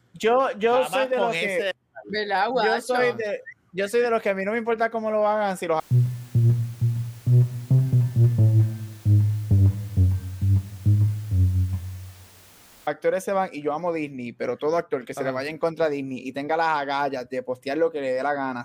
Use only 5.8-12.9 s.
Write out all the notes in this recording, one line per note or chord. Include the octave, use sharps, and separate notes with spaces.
B2
A#2
A#2
B2
C3
B2
A#2
A2
G#2
G2
F#2
G2
G#2
F#2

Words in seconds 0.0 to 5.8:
Yo, yo soy de con los que... ese- ¿Verdad, Yo guacho? soy de, yo soy de los que a mí no me importa cómo lo hagan, si los